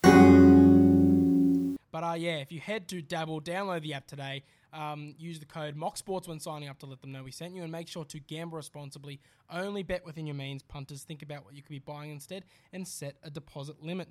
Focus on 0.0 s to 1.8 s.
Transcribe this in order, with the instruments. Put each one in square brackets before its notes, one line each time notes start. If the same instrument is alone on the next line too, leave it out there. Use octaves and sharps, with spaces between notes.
[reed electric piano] F#2 G3 [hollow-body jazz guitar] F3 C#4 G#4 [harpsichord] F#4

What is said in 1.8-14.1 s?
But uh, yeah, if you head to Dabble, download the app today, um, use the code MOXSports when signing up to let them know we sent you, and make sure to gamble responsibly. Only bet within your means. Punters, think about what you could be buying instead, and set a deposit limit.